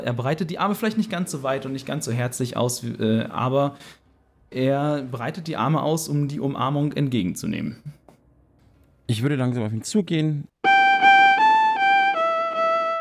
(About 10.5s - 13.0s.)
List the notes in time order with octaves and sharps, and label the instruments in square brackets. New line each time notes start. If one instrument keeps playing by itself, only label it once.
[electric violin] G5
G5
A5
G5
E5
E5